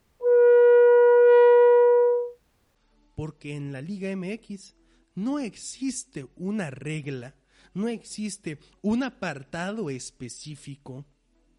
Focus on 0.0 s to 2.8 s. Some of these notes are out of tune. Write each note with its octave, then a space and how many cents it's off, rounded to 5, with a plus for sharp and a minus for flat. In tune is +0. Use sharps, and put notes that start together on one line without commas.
B4 -40